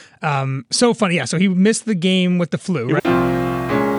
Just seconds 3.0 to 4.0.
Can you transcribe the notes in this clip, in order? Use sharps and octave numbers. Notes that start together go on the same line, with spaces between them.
C2 A#2 F3 C4 F4
A#2 G#3 C#4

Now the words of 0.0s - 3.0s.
Um, so funny, yeah. So he missed the game with the flu. He right?